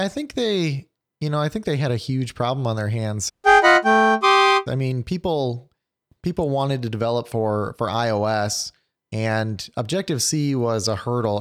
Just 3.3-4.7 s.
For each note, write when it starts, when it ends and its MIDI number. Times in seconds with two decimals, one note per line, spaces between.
3.46 3.58 68
3.46 3.58 79
3.63 3.77 65
3.63 3.77 75
3.63 3.77 78
3.63 3.77 83
3.85 4.14 57
3.85 4.14 79
4.23 4.57 67
4.23 4.57 84
4.23 4.57 86
4.23 4.57 87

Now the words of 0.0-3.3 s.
I think they, you know, I think they had a huge problem on their hands.